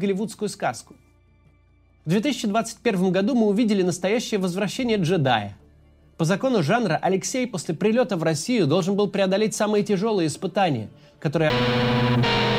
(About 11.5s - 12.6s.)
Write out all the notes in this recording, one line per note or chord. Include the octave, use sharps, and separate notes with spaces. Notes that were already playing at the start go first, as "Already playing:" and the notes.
Already playing: B2 A#3 B4
B2 G#3 B3 A#4